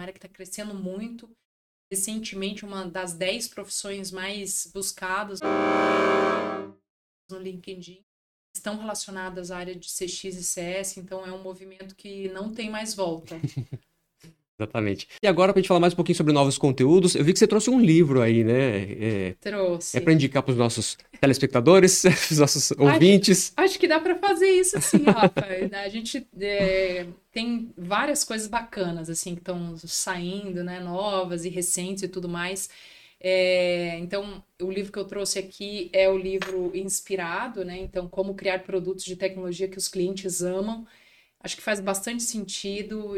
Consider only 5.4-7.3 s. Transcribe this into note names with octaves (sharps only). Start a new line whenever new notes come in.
D#2 G#2 G3 D#4 E4 G4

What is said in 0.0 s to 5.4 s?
área que está crescendo muito. Recentemente, uma das 10 profissões mais buscadas